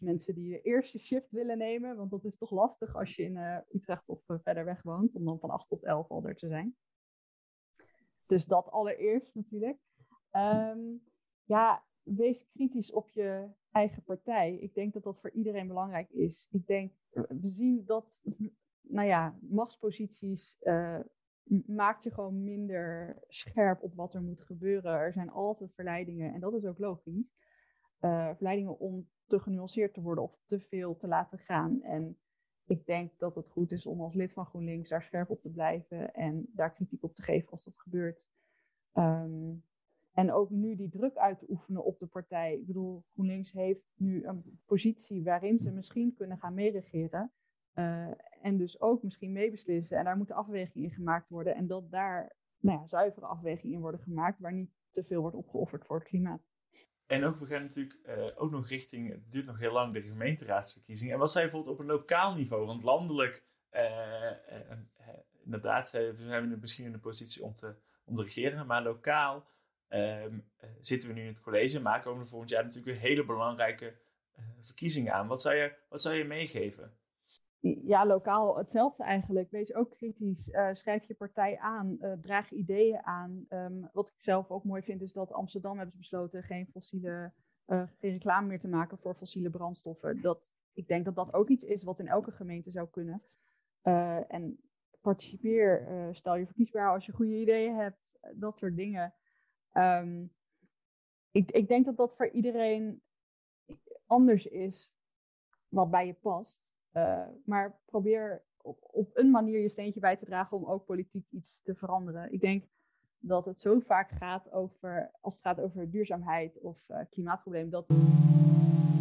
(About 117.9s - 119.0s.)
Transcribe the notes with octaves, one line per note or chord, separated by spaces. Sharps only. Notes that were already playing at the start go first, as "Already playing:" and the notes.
Already playing: D3 E3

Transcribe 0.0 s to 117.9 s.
Mensen die de eerste shift willen nemen. Want dat is toch lastig als je in Utrecht of verder weg woont. Om dan van 8 tot 11 al er te zijn. Dus dat allereerst natuurlijk. Um, ja, wees kritisch op je eigen partij. Ik denk dat dat voor iedereen belangrijk is. Ik denk, we zien dat, nou ja, machtsposities maakt je gewoon minder scherp op wat er moet gebeuren. Er zijn altijd verleidingen en dat is ook logisch. Uh, verleidingen om te genuanceerd te worden of te veel te laten gaan. En ik denk dat het goed is om als lid van GroenLinks daar scherp op te blijven en daar kritiek op te geven als dat gebeurt. Um, en ook nu die druk uit te oefenen op de partij. Ik bedoel, GroenLinks heeft nu een positie waarin ze misschien kunnen gaan meeregeren. Uh, en dus ook misschien meebeslissen. En daar moeten afwegingen in gemaakt worden. En dat daar nou ja, zuivere afwegingen in worden gemaakt, waar niet te veel wordt opgeofferd voor het klimaat. En ook, we gaan natuurlijk uh, ook nog richting, het duurt nog heel lang, de gemeenteraadsverkiezingen. En wat zijn bijvoorbeeld op een lokaal niveau? Want landelijk, uh, inderdaad, zijn we misschien in de positie om te, om te regeren. Maar lokaal um, zitten we nu in het college, maar komen we volgend jaar natuurlijk een hele belangrijke verkiezingen aan. Wat zou, je, wat zou je meegeven? Ja, lokaal hetzelfde eigenlijk. Wees ook kritisch. Uh, schrijf je partij aan. draag ideeën aan. Um, wat ik zelf ook mooi vind, is dat Amsterdam hebben besloten geen fossiele, geen reclame meer te maken voor fossiele brandstoffen. Dat, ik denk dat dat ook iets is wat in elke gemeente zou kunnen. en participeer, stel je verkiesbaar als je goede ideeën hebt, dat soort dingen. Um, ik, ik denk dat dat voor iedereen anders is wat bij je past. Uh, maar probeer op, op, een manier je steentje bij te dragen om ook politiek iets te veranderen. Ik denk dat het zo vaak gaat over, als het gaat over duurzaamheid of uh, klimaatprobleem, dat,